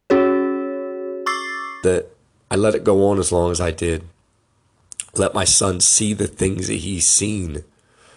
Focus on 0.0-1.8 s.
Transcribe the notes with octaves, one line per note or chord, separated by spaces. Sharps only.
C#4 F#4 G#4 C#5
C#6 D6 E6 A6 C7